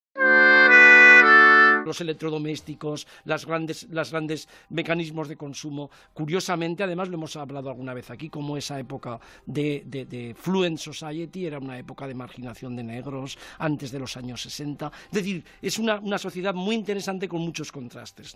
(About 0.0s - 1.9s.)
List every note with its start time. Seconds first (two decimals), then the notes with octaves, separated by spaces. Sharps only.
0.17 A3 D4 F#4 C5
0.68 B4
1.20 A4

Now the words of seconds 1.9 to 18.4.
los electrodomésticos, las grandes, las grandes mecanismos de consumo. Curiosamente, además lo hemos hablado alguna vez aquí, como cómo esa época de, de, de Fluent Society era una época de marginación de negros antes de los años 60. Es decir, es una, una sociedad muy interesante con muchos contrastes.